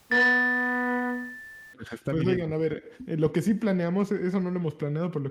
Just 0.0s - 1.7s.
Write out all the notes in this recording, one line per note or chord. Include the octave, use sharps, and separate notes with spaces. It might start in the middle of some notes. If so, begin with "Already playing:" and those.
B3 A6